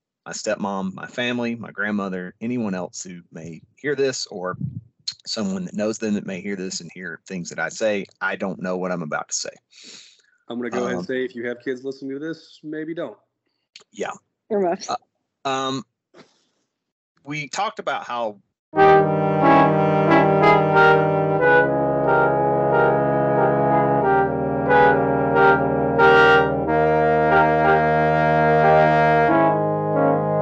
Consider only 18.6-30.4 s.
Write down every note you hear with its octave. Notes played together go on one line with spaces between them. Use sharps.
G2 D#3 G3 D#4 G4
C#4 E4
C#4 E4
E4 G#4
G4 A#4
C#2 C#3 E3 G#3 G#4 B4
G4 A#4
G4 A#4
G4 A#4
E4 G#4
D#2 C#3 G3 A#3 G4 A#4
G#4 B4
G4 A#4
G4 A#4
D#2 D#3 A#3
G4 A#4
G4 A#4
D#4 G4
G#2 D#3 G#3 C#4 E4
A#3 C#4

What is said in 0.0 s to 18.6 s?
my stepmom, my family, my grandmother, anyone else who may hear this or someone that knows them that may hear this and hear things that I say. I don't know what I'm about to say. I'm going to go ahead Um, and say if you have kids listening to this, maybe don't. Yeah. Earmuffs. Uh, Um, we talked about how